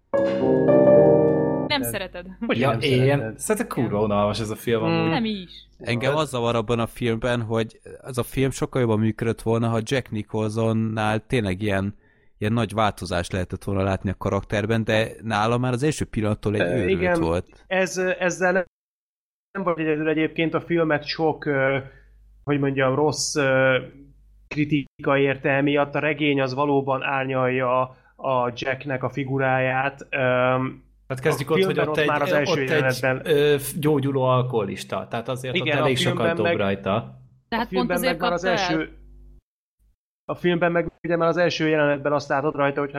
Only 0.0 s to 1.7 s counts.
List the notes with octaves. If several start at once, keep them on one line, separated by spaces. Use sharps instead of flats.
C2 C#5
C3 D#3
C2 D5
D5
C3 D#3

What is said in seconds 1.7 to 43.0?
nem Szereted. Hogy Ja, nem én? szereted? Szerintem kurva unalmas ez a film Mm. Nem is. Engem az zavar abban a filmben, hogy az a film sokkal jobban működött volna, ha Jack Nicholsonnál tényleg ilyen, ilyen nagy változást lehetett volna látni a karakterben, de nála már az első pillanattól egy őrült igen. volt. Ez, ezzel nem, nem vagy egyedül egyébként a filmet sok, hogy mondjam, rossz kritika érte miatt. A regény az valóban árnyalja a Jacknek a figuráját. Hát kezdjük A ott, hogy ott, ott egy, már az első ott egy jelenetben- ö, gyógyuló alkoholista, tehát azért Igen, ott a elég sokat filmben dob meg- rajta. Tehát a pont filmben azért meg már az el. első... A filmben meg ugye már az első jelenetben azt látod rajta, hogyha